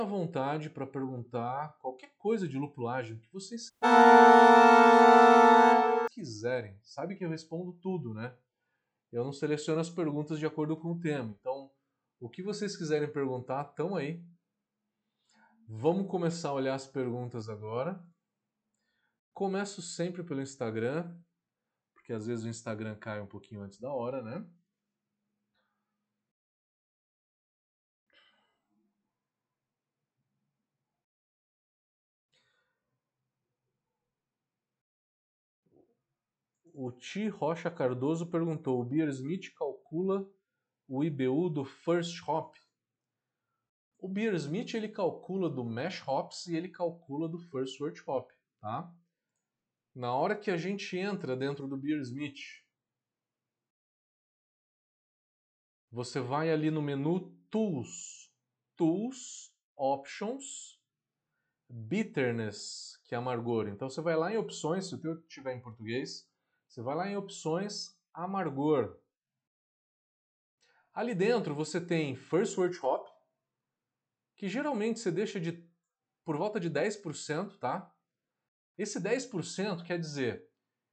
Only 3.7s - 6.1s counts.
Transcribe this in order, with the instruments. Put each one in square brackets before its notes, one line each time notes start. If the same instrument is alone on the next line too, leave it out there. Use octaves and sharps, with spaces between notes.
[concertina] A#3 B3 A4 A#4 F#5 A5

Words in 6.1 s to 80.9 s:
quiserem. Sabe que eu respondo tudo, né? Eu não seleciono as perguntas de acordo com o tema. Então, o que vocês quiserem perguntar, estão aí. Vamos começar a olhar as perguntas agora. Começo sempre pelo Instagram, porque às vezes o Instagram cai um pouquinho antes da hora, né? O Ti Rocha Cardoso perguntou: o Beer Smith calcula o IBU do First Hop? O Beer Smith ele calcula do Mash Hops e ele calcula do First Word Hop, tá? Na hora que a gente entra dentro do Beer Smith, você vai ali no menu Tools, Tools, Options, Bitterness, que é amargor. Então você vai lá em opções, se o teu tiver em português, você vai lá em opções, amargor. Ali dentro você tem First Word Hop, que geralmente você deixa de por volta de 10%, tá? Esse 10% quer dizer